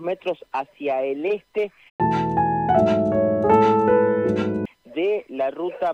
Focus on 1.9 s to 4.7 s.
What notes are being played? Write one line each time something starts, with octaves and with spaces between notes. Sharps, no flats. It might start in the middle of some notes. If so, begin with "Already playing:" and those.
E2 B2 A3 A5
G#5
F#5
G#2 F#3 A3 E5
C#5
G#4
A2 G#3 A4
B4
G#2 F#3 A3